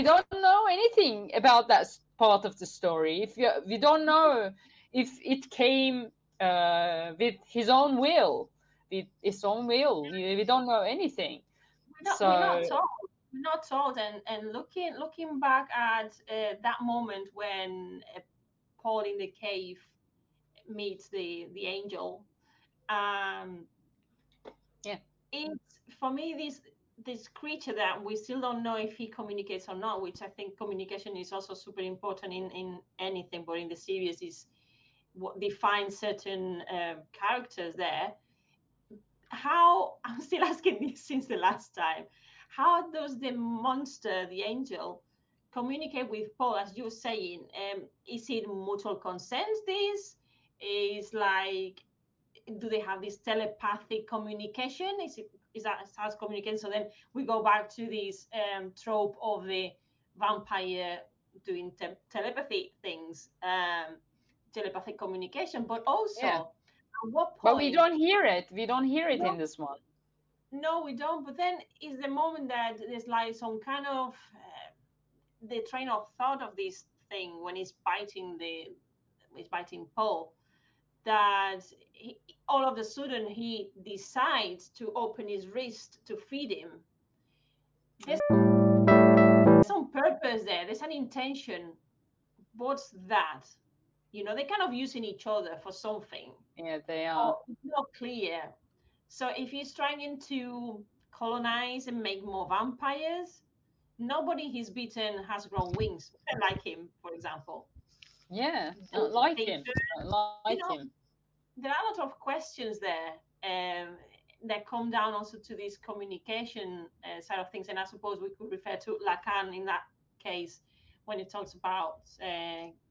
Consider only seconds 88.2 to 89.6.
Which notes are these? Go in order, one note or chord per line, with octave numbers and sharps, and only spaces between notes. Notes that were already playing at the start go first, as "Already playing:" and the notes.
Already playing: D5
A2 G3
A2 G3 E5
E5
A2 E3 G3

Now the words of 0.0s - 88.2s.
don't know anything about that part of the story. If you, we don't know if it came uh, with his own will, with his own will, we, we don't know anything. We're not, So- we're not told. Not told. And and looking looking back at uh, that moment when uh, Paul in the cave meets the the angel, um, Yeah. it's for me this this creature that we still don't know if he communicates or not. Which I think communication is also super important in in anything, but in the series is what defines certain um, characters there how i'm still asking this since the last time how does the monster the angel communicate with paul as you were saying um, is it mutual consent this is like do they have this telepathic communication is it is that starts communicating so then we go back to this um, trope of the vampire doing te- telepathy things um, telepathic communication but also Yeah. at what point But we don't hear it. We don't hear it No. in this one. no, we don't. But then is the moment that there's like some kind of uh, the train of thought of this thing when he's biting the he's biting Paul that he, all of a sudden he decides to open his wrist to feed him. There's